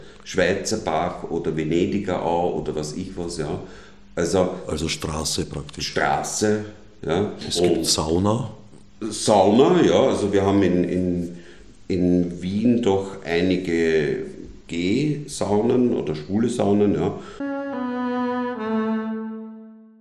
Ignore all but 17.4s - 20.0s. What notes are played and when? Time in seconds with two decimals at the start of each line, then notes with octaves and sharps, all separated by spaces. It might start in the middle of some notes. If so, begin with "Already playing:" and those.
Already playing: C#4
17.72 B3
18.58 A3